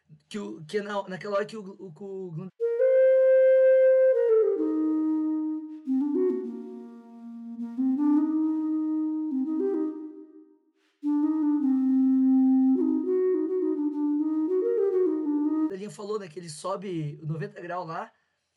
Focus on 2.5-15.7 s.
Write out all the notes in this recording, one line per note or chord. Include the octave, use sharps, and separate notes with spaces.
A#4
C5
A#4
A4
G4
D#4
C4
D4
F#4
A#3
A#3
A#3
C4
D4
D#4
C4
D#4
G4
D#4
D4
D#4
D4
C4
F#4
D#4
F#4
D#4
F#4
D#4
D4
D4
D#4
F#4
A#4
G4
F#4
D#4
D4
D#4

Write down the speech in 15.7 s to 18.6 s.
o falou, né? Que ele sobe 90 graus lá